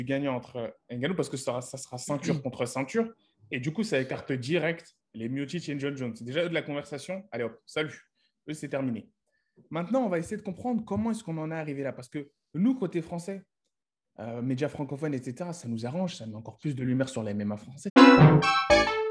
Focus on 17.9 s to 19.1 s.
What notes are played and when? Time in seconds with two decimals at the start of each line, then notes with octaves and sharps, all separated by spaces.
17.96 C4 C#4 F4 B4 E6
18.17 G#1 F2 B2 D3 D#3
18.42 G5 C#6 E6
18.70 A1 D5 G#5 C#7
18.87 A4